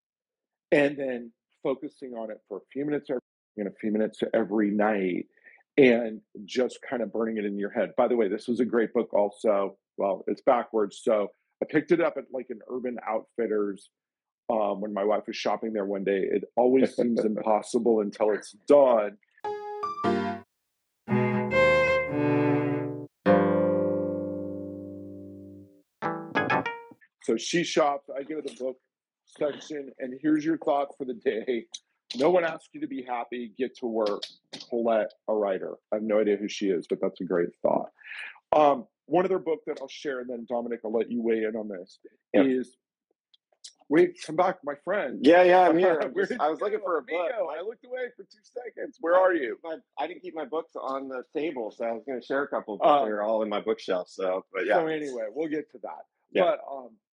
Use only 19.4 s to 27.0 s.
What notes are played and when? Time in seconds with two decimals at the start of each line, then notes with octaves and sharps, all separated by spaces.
19.44 G#4
19.83 D6
20.04 G2 A#3 F4 G4
21.08 B2 G#3
21.50 D#2 C5
22.10 B2 D3
23.26 G2 F3 G3
26.02 E3 G3 A3
26.35 A1 G2 D3 G#4 F#5 G#5
26.50 F2 B2 D3 G3 A4 G#5
26.66 A#4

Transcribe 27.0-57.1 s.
So she shops. I go to the book section, and here's your thought for the day. No one asked you to be happy. Get to work. Colette, a writer. I have no idea who she is, but that's a great thought. Um, one other book that I'll share, and then Dominic, I'll let you weigh in on this, yep. is Wait, come back, my friend. Yeah, yeah, I'm here. I'm just, I was looking for a book. I looked away for two seconds. Where are you? My, I didn't keep my books on the table, so I was going to share a couple, but uh, they're all in my bookshelf. So, but yeah. So anyway, we'll get to that. Yeah. But um,